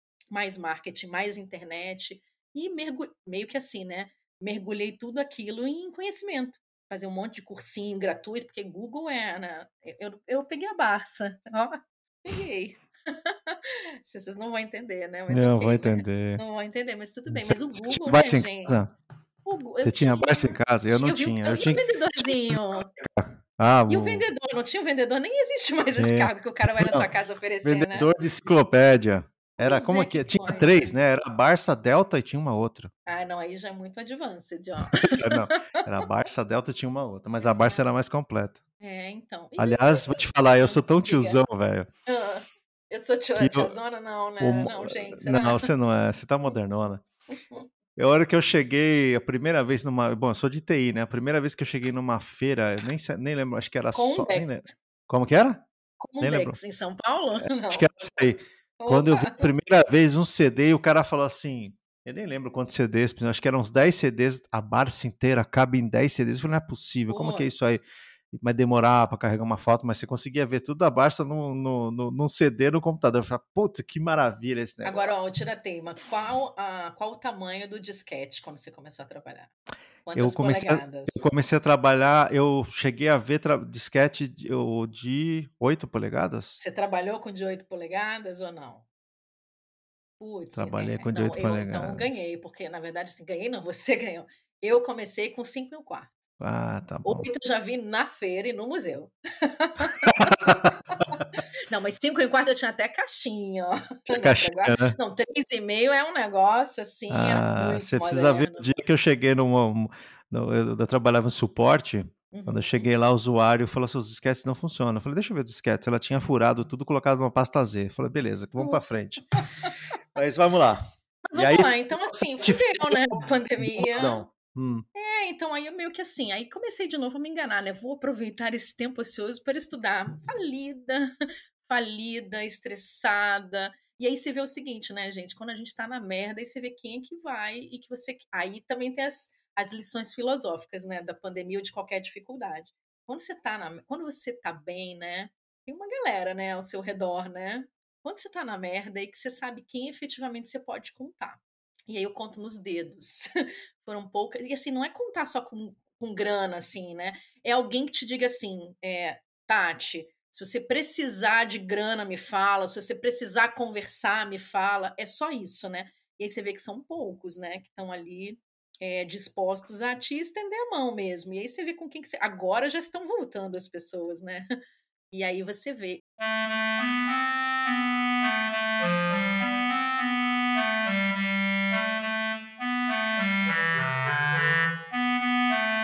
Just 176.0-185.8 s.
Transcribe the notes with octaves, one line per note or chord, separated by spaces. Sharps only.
A3
A3
B3
C4
B3
A3
A3
F3
G3
B3
C4
B3
A3
G3
G3
A3
A3
B3
A3
G3
E3
C3
D3
E3
B3
B3
A3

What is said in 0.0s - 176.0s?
mais marketing, mais internet e mergulhei, meio que assim, né? Mergulhei tudo aquilo em conhecimento. Fazer um monte de cursinho gratuito, porque Google é, né? Eu, eu peguei a Barça, ó, peguei. Vocês não vão entender, né? Mas não, okay, vou entender. Não vão entender, mas tudo bem. Mas o Google, né, gente? Você tinha Barça em casa? Eu não eu tinha. Eu, eu tinha o vendedorzinho. Ah, e o vendedor? Não tinha o vendedor? Nem existe mais esse cargo que o cara vai na tua casa oferecer, vendedor né? Vendedor de enciclopédia. Era pois como é que tinha três, né? Era Barça, Delta e tinha uma outra. Ah, não, aí já é muito advanced, ó. não, era Barça, Delta e tinha uma outra, mas a Barça era mais completa. É, então. Aliás, vou te falar, eu sou tão tiozão, velho. Uh. Eu sou tia, tiazona? Não, né? O... Não, gente. Será? Não, você não é. Você tá modernona. É a hora que eu cheguei, a primeira vez numa. Bom, eu sou de TI, né? A primeira vez que eu cheguei numa feira, nem, nem lembro, acho que era só. Nem Como que era? Condex, em São Paulo? É, acho que era isso aí. Quando eu vi a primeira vez um CD e o cara falou assim. Eu nem lembro quantos CDs, acho que eram uns 10 CDs, a Barça inteira cabe em 10 CDs. Eu falei, não é possível, como que é isso aí? Mas demorar para carregar uma foto, mas você conseguia ver tudo Barça no, no, no, num CD no computador. Eu falei, putz, que maravilha esse negócio. Agora, ó, tira tema. Qual, a, qual o tamanho do disquete quando você começou a trabalhar? Quantas eu comecei, a, eu comecei a trabalhar, eu cheguei a ver disquete de, de 8 polegadas. Você trabalhou com de 8 polegadas ou não? Putz, Trabalhei com de 8 eu, polegadas. Então ganhei, porque na verdade, assim, ganhei não, você ganhou. Eu comecei com 5 mil quartos. Ah, tá bom. Oito eu já vi na feira e no museu. não, mas cinco e quarto eu tinha até caixinha, ó. Tinha caixinha, né? Não, três e meio é um negócio assim, ah, Você precisa ver o dia que eu cheguei numa... No, eu, eu trabalhava em suporte, uhum. quando eu uhum. cheguei lá, o usuário falou assim, os disquetes não funcionam. Eu falei, deixa eu ver os disquetes. Ela tinha furado tudo, colocado numa pasta Z. Eu falei, beleza, vamos para frente. mas vamos lá. Vamos aí, lá, então assim, fudeu, né, a pandemia. Não. Hum. É, então aí eu meio que assim, aí comecei de novo a me enganar, né? Vou aproveitar esse tempo ocioso para estudar. Falida, falida, estressada. E aí você vê o seguinte, né, gente? Quando a gente tá na merda, aí você vê quem é que vai e que você. Aí também tem as, as lições filosóficas, né, da pandemia ou de qualquer dificuldade. Quando você tá na, quando você tá bem, né, tem uma galera, né, ao seu redor, né? Quando você tá na merda e que você sabe quem efetivamente você pode contar. E aí eu conto nos dedos. Foram poucas. E assim, não é contar só com, com grana, assim, né? É alguém que te diga assim, é, Tati, se você precisar de grana, me fala. Se você precisar conversar, me fala. É só isso, né? E aí você vê que são poucos, né? Que estão ali é, dispostos a te estender a mão mesmo. E aí você vê com quem que você. Agora já estão voltando as pessoas, né? E aí você vê.